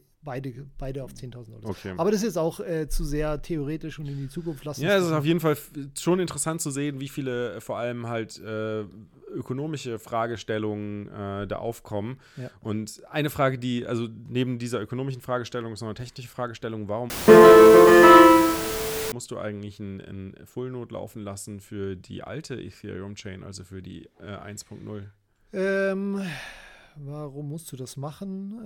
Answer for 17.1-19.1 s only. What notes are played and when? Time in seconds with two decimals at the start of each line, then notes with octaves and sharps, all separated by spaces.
17.28 F3 A3
17.43 E4
17.58 A3
17.73 F3
17.87 F3
18.02 E4